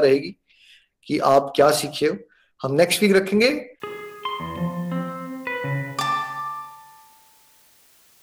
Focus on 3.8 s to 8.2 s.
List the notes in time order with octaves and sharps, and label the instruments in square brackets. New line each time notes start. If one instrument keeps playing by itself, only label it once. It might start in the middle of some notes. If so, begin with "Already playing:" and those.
[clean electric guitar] G#4
C6
E2
F3
C4
B4
C#3
[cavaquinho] A5 D6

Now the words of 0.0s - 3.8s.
रहेगी कि आप क्या सीखे हो। हम नेक्स्ट वीक रखेंगे